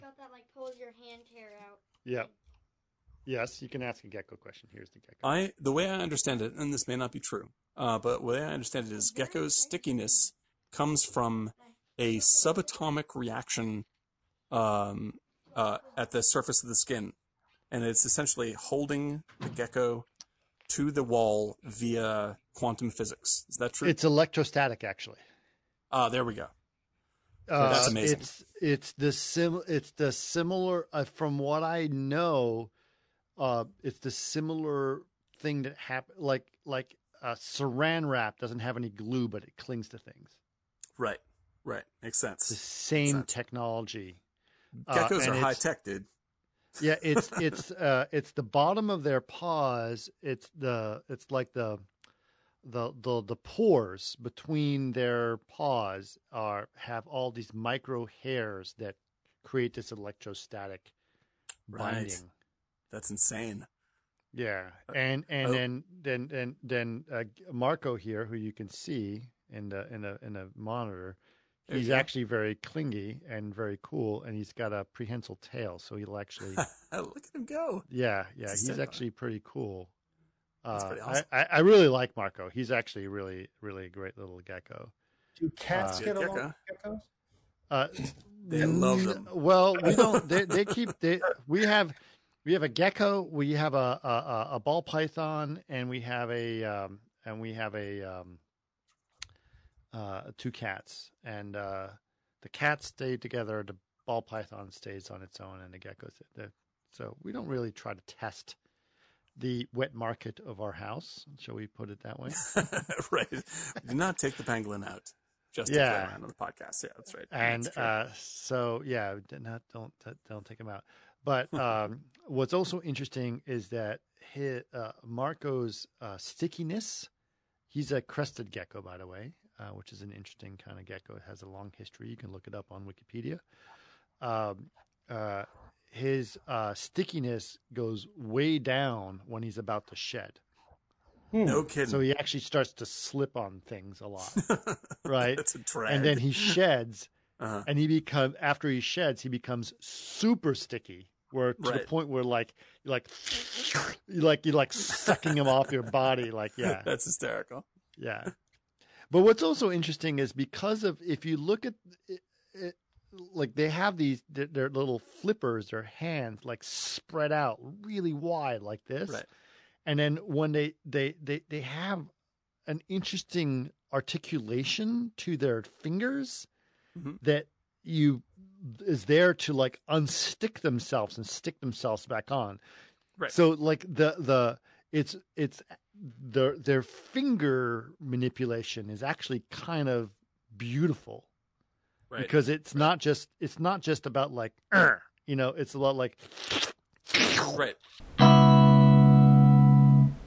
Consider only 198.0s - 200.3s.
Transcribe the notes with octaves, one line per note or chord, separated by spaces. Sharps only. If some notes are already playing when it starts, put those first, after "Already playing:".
C#2 B3 E4